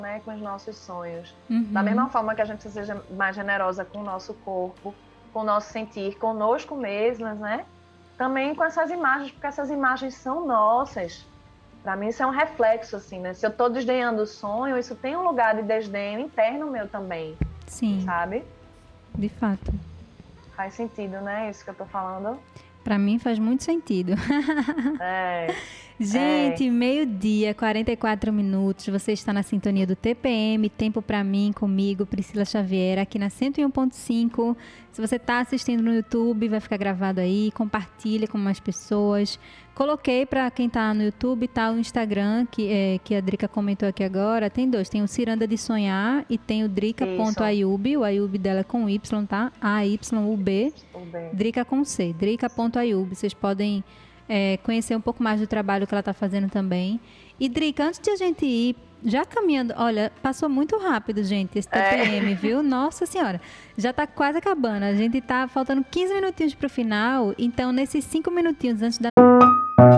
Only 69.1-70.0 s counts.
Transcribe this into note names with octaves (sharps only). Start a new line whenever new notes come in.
B3
D#6
B2